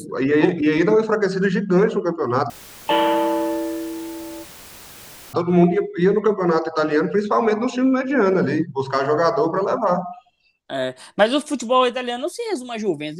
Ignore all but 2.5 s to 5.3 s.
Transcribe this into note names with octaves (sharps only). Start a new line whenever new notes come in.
E4 A#4 D5 A5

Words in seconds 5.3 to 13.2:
Todo mundo ia, ia no campeonato italiano, principalmente nos times medianos ali, buscar jogador para levar. É, mas o futebol italiano não se resume a Juventus.